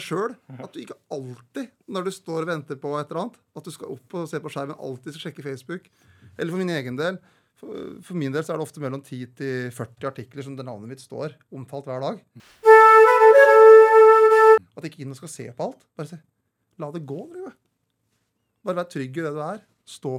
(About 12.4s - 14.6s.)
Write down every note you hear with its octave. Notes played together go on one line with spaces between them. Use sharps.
A4
B4
A4
C#5
A4
A4